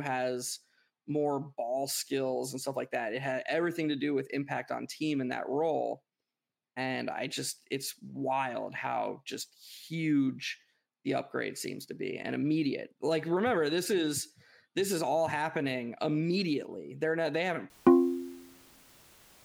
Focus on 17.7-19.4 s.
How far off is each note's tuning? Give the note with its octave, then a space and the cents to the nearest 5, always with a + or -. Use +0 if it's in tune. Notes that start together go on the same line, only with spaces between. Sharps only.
C4 +20 F4 +0 C#6 -25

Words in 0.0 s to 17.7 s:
has more ball skills and stuff like that it had everything to do with impact on team in that role and i just it's wild how just huge the upgrade seems to be and immediate like remember this is this is all happening immediately. They're not, they haven't